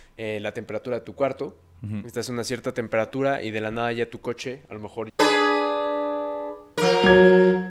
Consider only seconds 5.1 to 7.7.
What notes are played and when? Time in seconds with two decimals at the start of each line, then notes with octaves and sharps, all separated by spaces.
5.19 D4 G#4 B4
6.78 F3 A#4
7.03 F#3 G#6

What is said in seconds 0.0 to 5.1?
eh, la temperatura de tu cuarto, Estás a una cierta temperatura y de la nada ya tu coche, a lo mejor